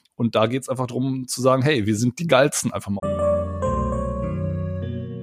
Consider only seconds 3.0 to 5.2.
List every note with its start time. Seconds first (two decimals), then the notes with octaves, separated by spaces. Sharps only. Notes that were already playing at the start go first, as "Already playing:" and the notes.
3.02 F2 D3 G3 A#3 D5
3.19 D5
3.22 C#5
3.62 C2 B2 F#3 A3 C5
3.92 C#5
4.22 F#2 D#3 F#3
4.82 B2 F#3 A#3